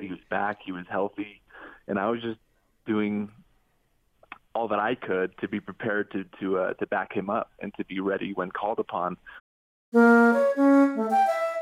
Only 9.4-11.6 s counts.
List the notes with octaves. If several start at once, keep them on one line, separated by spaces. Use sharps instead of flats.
A#3
C#5
C#4
A3
G5
E5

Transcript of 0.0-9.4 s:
He was back. He was healthy, and I was just doing all that I could to be prepared to to uh, to back him up and to be ready when called upon.